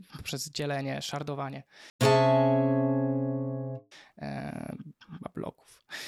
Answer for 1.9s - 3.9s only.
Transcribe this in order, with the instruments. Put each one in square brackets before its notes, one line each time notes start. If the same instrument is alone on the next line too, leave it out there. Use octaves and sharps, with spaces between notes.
[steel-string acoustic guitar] C3 C#4 E4 G#4 E5 A5